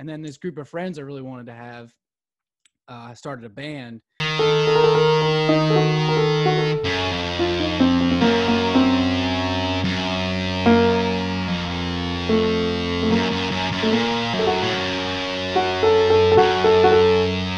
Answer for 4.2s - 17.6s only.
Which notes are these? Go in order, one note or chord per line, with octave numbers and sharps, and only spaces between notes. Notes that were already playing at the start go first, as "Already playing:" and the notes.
Already playing: D#3
A4
A4
A#4
A4
A#4
A#4
D#4
A4
F#4
A#4
A4
F#4
A4
F#2
F2
F4
D#4
C4
C4
C4
F#2 A#3
A#3
C4
F#2
A#3
F2
A3
A3
F#2 A#3
F#2
F#2
F#2
A3
A#2 A#3
F#2
A4
F#4
A2
F#2
F#4
A4
A4
A4
F#2 F#4
A4
F#4
A4